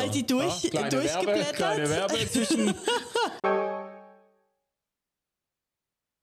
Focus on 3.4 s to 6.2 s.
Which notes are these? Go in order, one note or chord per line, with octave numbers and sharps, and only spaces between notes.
G3 A4 C#5 D#5 G5 G#5